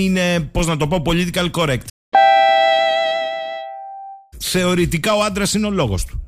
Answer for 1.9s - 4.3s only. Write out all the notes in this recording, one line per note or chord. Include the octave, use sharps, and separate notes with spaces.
E5 G5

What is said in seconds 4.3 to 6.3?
Θεωρητικά ο άντρας είναι ο λόγος του,